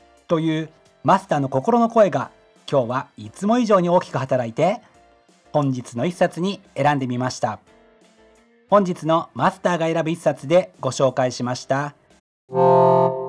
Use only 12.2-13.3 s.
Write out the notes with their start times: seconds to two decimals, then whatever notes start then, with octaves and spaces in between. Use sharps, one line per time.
12.51 C3 F3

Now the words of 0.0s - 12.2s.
というマスターの心の声が今日はいつも以上に大きく働いて本日の一冊に選んでみました。本日のマスターが選ぶ一冊でご紹介しました